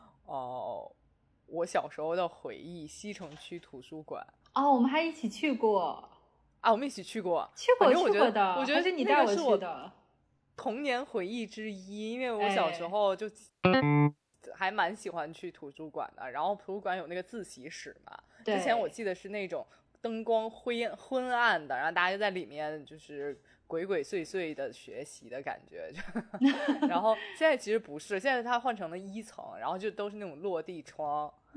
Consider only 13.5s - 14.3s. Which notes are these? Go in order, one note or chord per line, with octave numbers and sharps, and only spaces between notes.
F#3
C4
D3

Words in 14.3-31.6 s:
还蛮喜欢去图书馆的，然后图书馆有那个自习室嘛，对之前我记得是那种灯光灰昏暗的，然后大家就在里面就是鬼鬼祟祟的学习的感觉，就然后现在其实不是，现在它换成了一层，然后就都是那种落地窗，